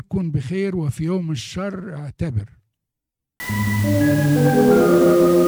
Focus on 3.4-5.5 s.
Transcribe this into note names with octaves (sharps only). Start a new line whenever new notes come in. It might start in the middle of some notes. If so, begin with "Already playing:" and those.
Already playing: B5
G#2
G#2
D4
D3 G#5
D3
B3 G5
G#3
F3 F5
D#5
C4 D5
D#5
F3
C4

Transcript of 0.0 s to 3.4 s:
كن بخير وفي يوم الشر اعتبر.